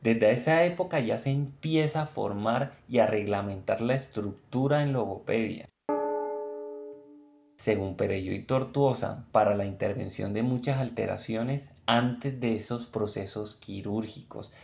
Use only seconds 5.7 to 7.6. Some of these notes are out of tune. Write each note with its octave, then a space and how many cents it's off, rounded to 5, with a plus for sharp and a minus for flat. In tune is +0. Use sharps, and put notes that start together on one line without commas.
D4 +0 G#4 +30